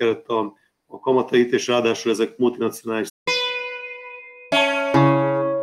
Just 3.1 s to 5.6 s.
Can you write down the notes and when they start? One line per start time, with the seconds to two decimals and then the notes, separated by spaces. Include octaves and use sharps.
3.27 B4 C7 D#7
4.52 C#4 E5 A5
4.94 C#3 E4 C#6